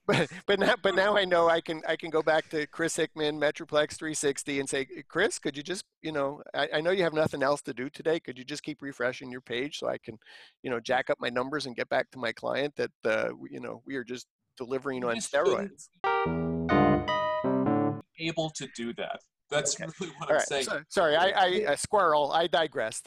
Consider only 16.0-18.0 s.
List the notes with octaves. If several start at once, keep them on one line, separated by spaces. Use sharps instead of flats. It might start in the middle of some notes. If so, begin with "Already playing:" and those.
G4 A#4
E2
C#2 G2 D3 F4 D#5 F#5
D#5 B5
C3 G3
A2 D3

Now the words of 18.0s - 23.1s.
be able to do that. That's Okay. really what All I'm right, saying. so, sorry I, I uh, squirrel I digressed.